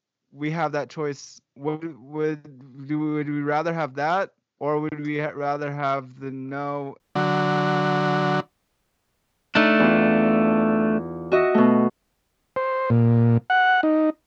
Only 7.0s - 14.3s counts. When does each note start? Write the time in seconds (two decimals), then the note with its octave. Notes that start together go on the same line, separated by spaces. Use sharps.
7.15 D3 F#3
9.55 A3 D4 D#4
9.79 E2 F4
11.32 F#4 D#5 E5
11.54 B2 A3
12.56 C5
12.90 A#2
13.50 F#5
13.83 D#4